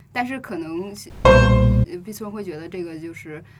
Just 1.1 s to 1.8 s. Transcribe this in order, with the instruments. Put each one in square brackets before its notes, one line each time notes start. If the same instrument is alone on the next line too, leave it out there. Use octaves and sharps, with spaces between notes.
[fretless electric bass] B1 A#2 G3 [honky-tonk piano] C5